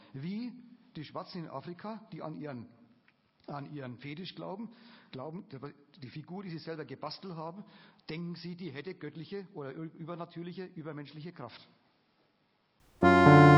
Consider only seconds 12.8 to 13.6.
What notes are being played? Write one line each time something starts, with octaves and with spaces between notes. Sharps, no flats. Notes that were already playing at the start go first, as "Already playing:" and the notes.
F#2 F4
D3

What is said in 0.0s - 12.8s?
Wie die Schwarzen in Afrika, die an ihren, an ihren Fetisch glauben, glauben, die Figur, die sie selber gebastelt haben, denken sie, die hätte göttliche oder übernatürliche, übermenschliche Kraft.